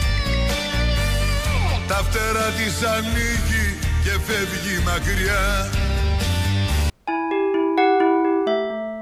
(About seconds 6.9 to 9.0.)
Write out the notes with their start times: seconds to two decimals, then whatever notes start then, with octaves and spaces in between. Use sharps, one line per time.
7.07 E4 G#5
7.31 G4
7.54 E4
7.78 G4 F#5
8.00 E4
8.25 G4
8.47 A3 E5
8.70 A3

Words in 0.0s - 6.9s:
Τα φτερά της ανοίγει και φεύγει μακριά